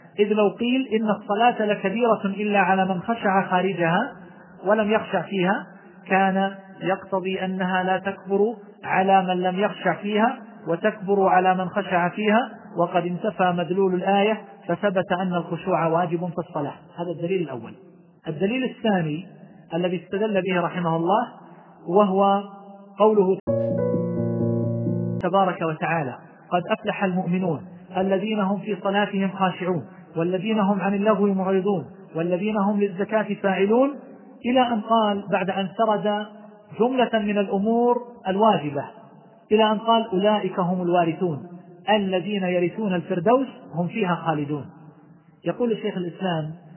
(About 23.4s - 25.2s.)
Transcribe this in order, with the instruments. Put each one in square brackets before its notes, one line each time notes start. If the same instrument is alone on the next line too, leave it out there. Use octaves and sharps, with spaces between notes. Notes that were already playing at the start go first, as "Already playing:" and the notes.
[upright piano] A#2 C#5
F3
B4
F3
A#2
A#2
A#2
F3